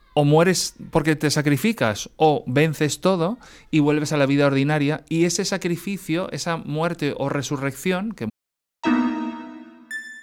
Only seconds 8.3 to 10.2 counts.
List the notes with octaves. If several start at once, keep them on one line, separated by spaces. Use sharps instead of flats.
A#3 B3 D#4 E4 E5 A#5
A6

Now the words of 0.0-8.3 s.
o mueres porque te sacrificas o vences todo y vuelves a la vida ordinaria y ese sacrificio, esa muerte o resurrección, que en